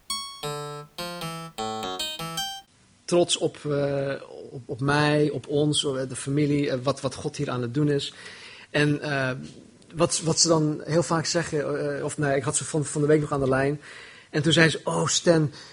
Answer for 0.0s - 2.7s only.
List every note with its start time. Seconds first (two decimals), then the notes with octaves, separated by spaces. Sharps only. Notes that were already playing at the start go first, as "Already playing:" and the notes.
0.10 C#6
0.43 D3
0.99 F3
1.21 E3
1.58 A2
1.83 F#2
2.00 D#4
2.19 E3
2.37 G5